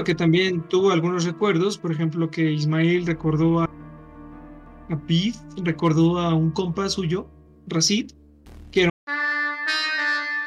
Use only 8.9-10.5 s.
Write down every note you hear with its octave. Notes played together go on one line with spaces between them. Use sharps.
D4
D#4
D4